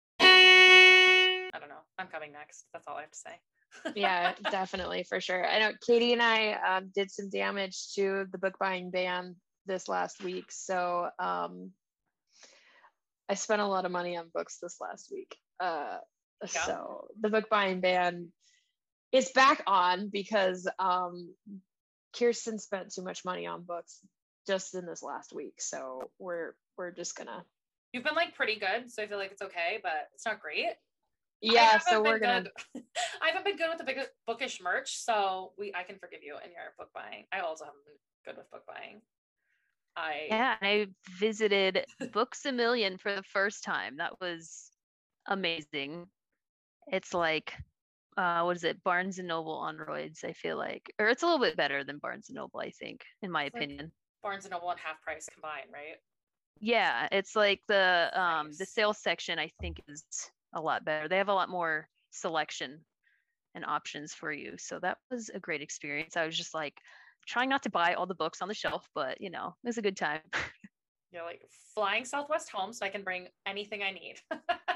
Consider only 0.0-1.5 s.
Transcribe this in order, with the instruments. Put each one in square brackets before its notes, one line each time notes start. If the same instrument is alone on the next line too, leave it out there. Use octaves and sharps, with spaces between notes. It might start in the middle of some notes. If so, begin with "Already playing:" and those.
[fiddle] F#4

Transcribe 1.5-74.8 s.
I don't know. I'm coming next. That's all I have to say. Yeah, definitely for sure. I know Katie and I um, did some damage to the book buying ban this last week. So um I spent a lot of money on books this last week. Uh Yeah. so the book buying ban is back on because um Kearsten spent too much money on books just in this last week. So we're we're just gonna You've been like pretty good, so I feel like it's okay, but it's not great. Yeah, so we're gonna I haven't been good with the big bookish merch, so we I can forgive you in your book buying. I also haven't been good with book buying. I Yeah, and I visited Books a Million for the first time. That was amazing. It's like, uh, what is it? Barnes and Noble on roids, I feel like. Or it's a little bit better than Barnes and Noble, I think, in my It's like- opinion. Barnes and Noble and half price combined, right? Yeah, it's like the um the Nice. sales section I think is a lot better. They have a lot more selection and options for you. So that was a great experience. I was just like trying not to buy all the books on the shelf, but you know, it was a good time. You're like flying Southwest home so I can bring anything I need.